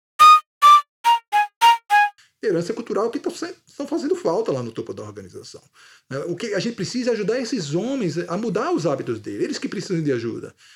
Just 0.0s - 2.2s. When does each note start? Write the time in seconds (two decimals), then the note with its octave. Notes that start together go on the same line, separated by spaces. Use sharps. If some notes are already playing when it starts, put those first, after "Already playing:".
0.20 D#6
0.63 D6
1.05 A#5
1.33 G#5
1.62 A#5
1.91 G#5